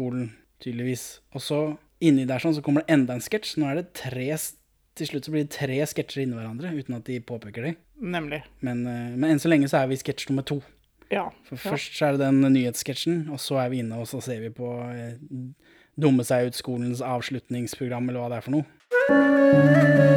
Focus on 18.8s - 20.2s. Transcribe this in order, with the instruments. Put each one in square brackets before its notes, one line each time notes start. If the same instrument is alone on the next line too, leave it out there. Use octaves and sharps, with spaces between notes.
[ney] B4
C#5
[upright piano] C#4 [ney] D5
[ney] C#5
[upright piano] D3
[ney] D5
E5
D5
[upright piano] D3 [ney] C#5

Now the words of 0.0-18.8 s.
tydeligvis. Og så inni der sånn så kommer det enda en sketsj. Nå er det tre Til slutt så blir det tre sketsjer inni hverandre uten at de påpeker det. Nemlig. Men, eh, men enn så lenge så er vi i sketsj nummer to. Ja. For først så er det den nyhetssketsjen, og så er vi inne og så ser vi på eh, Dumme seg ut skolens avslutningsprogram, eller hva det er for noe.